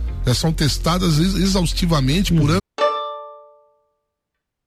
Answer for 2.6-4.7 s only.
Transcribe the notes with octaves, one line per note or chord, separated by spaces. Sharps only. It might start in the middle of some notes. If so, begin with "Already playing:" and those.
A4 D5